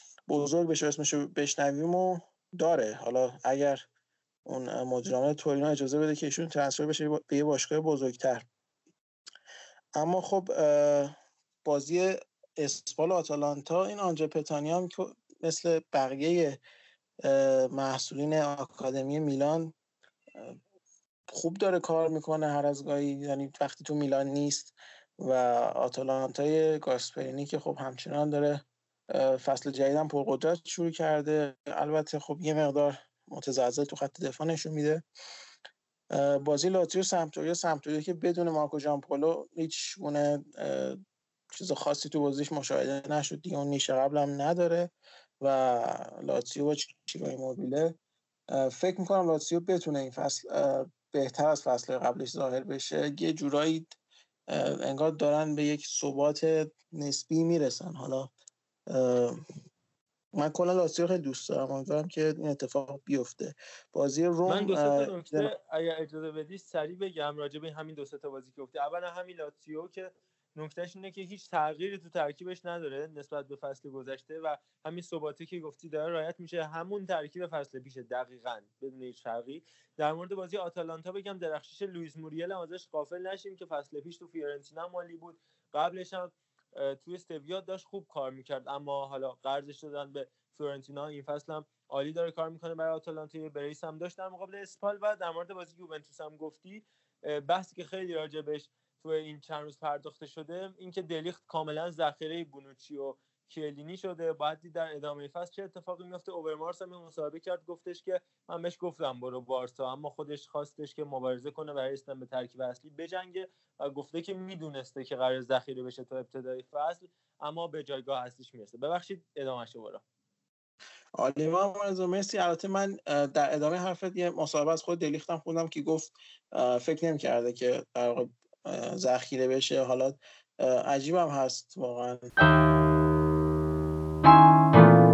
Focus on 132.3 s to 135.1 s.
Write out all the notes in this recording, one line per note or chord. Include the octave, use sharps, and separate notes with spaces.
D#2 E5 G5 G6
D#3 C#4 E4 G#5 C6 E6
A#2 E3 A3 B3 F4